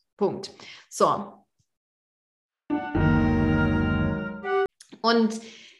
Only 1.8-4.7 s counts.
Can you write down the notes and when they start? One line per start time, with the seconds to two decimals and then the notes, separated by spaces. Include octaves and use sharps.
2.70 D4 F#5
2.95 F#1 D2 D#3 F#3 G#3 A#3 A#4
4.43 G4 F#5